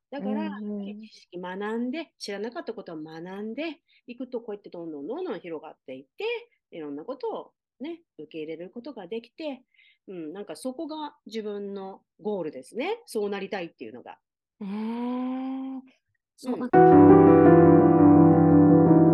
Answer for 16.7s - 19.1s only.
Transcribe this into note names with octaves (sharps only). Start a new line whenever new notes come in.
E3 F#4
G2
E3 G4
E3
E3 F4
G2
E3
G2
E3
E3
G2
E3
E3 D#4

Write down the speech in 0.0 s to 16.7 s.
だから、知識学んで、知らなかったことを学んでいくと、こうやってどんどんどんどん広がっていって、いろんなことをね、受け入れることができて、うん、なんかそこが自分のゴールですね。そうなりたいっていうのが。ええそう、なんうん。